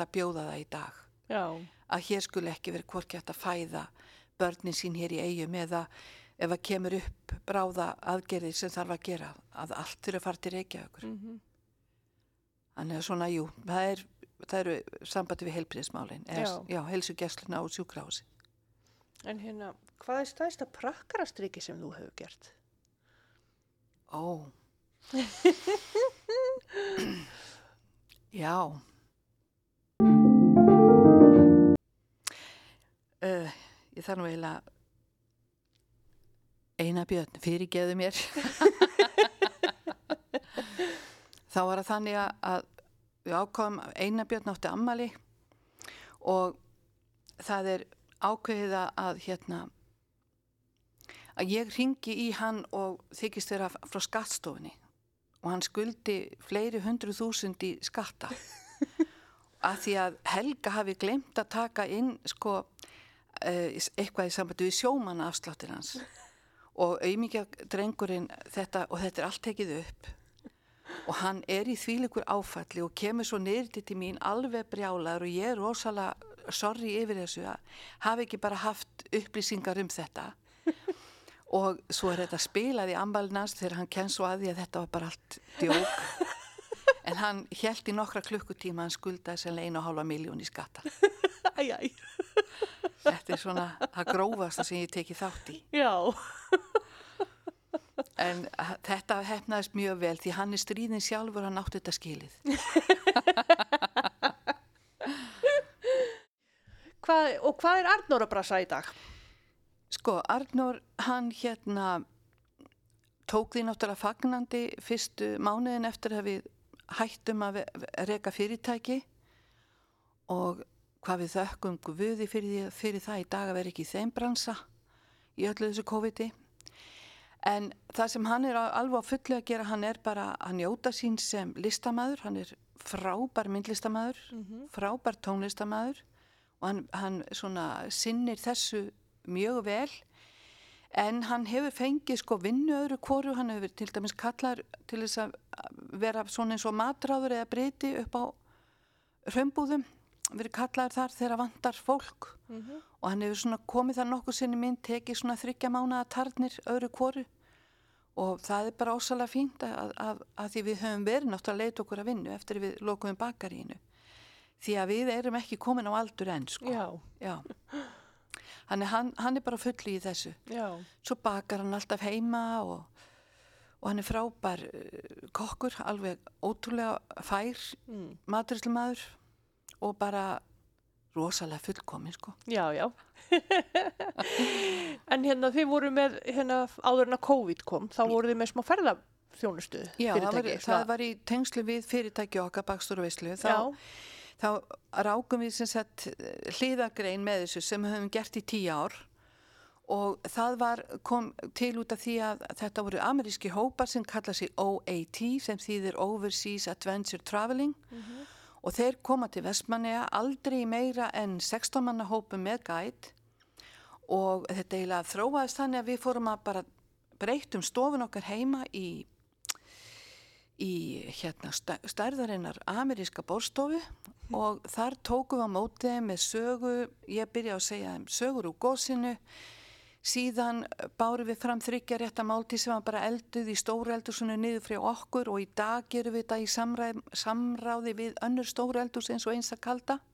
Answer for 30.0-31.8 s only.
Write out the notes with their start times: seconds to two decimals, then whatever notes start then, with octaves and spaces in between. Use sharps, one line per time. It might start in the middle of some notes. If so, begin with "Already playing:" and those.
Already playing: A3 G4
30.09 D3
30.25 C4
30.41 F3
30.56 A3 F4
30.67 G4
30.73 D3
30.78 A4
30.88 C4 A#4
31.04 F3 D#4
31.20 A#3 D4
31.36 F2 D4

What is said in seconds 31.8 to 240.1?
Uh, ég þarf nú eiginlega eina björn, fyrirgeðu mér. Þá var það þannig að- við ákváðum að eina björn átti ammali og það er ákveðið að- að hérna að ég ringi í hann og þykist þeirra frá skattstofunni og hann skuldi fleiri hundru þúsund í skatta að því að Helga hafi glemt að taka inn sko eh, eitthvað í sambandi við sjómanna afsláttir hans og auðmíkja drengurinn þetta og þetta er allt tekið upp. Og hann er í þvíleikur áfalli og kemur svo niður til mín alveg brjálaður og ég er rosalega sorry yfir þessu að hafi ekki bara haft upplýsingar um þetta. Og svo er þetta spilað í ambalinans þegar hann kenn svo að því að þetta var bara allt djók. En hann held í nokkra klukkutíma að hann skuldaði sem einu og hálfa miljón í skatta. Æj, æj, þetta er svona það grófasta sem ég teki þátt í. Já, en að- þetta hefnaðist mjög vel því hann er stríðin sjálfur hann átti þetta skilið hvað, og hvað er Arnóra brasa í dag? Sko, Arnór, hann hérna tók því náttúrulega fagnandi fyrstu mánuðin eftir að við hættum að reka fyrirtæki og hvað við þökkum Guði fyrir, fyrir það í dag að vera ekki í þeim bransa í öllu þessu COVID-i. En það sem hann er alveg á fullu að gera, hann er bara að njóta sín sem listamæður, hann er frábær myndlistamæður, mm -hmm. frábær tónlistamæður og hann, hann svona sinnir þessu mjög vel. En hann hefur fengið sko vinnu öðru kóru, hann hefur til dæmis kallar til þess að vera svona eins og matráður eða breyti upp á römbúðum verið kallaður þar þegar vantar fólk mm -hmm. og hann hefur svona komið þar nokkuð sinni minn, tekið svona þryggja mánuða tarnir öðru kóru og það er bara ósalega fínt að, að, að því við höfum verið náttúrulega að leita okkur að vinnu eftir við lokuðum bakarínu því að við erum ekki komin á aldur enn sko. Já. Já. Hann, hann, hann er bara fulli í þessu. Já. Svo bakar hann alltaf heima og, og hann er frábær uh, kokkur, alveg ótrúlega fær mm. maturíslumadur og bara rosalega fullkomin sko. Já, já. en hérna þið voru með, hérna áður en að COVID kom, þá voru þið með smá ferðarþjónustu Já, það var, fyrirtæki. það var í tengslu við fyrirtæki okkar bakstur og veislu. Þá, þá rákum við sem sagt hliðagrein með þessu sem við höfum gert í tíu ár og það var, kom til út af því að þetta voru ameríski hópar sem kalla sig OAT sem þýðir Overseas Adventure Traveling og þeir koma til Vestmanneja aldrei meira en 16 manna hópu með gæt. Og þetta eiginlega þróaðist þannig að við fórum að bara breytum stofun okkar heima í í hérna stæ- stærðarinnar ameríska bórstofu og þar tókum við á móti þeim með sögu, ég byrja að segja sögur úr gósinu síðan bárum við fram þryggja rétta máltíð sem var bara elduð í stóru eldursunni niður frá okkur og í dag gerum við þetta í samræð, samráði við önnur stóru eldurs eins og eins að kalda